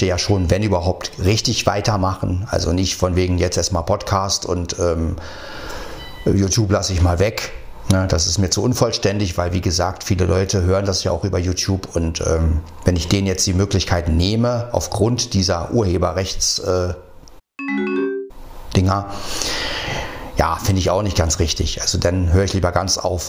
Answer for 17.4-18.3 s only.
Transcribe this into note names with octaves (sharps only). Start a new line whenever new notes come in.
C#4
G#3
F#4
C#4
G4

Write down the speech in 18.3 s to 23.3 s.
äh, ja, finde ich auch nicht ganz richtig. Also dann höre ich lieber ganz auf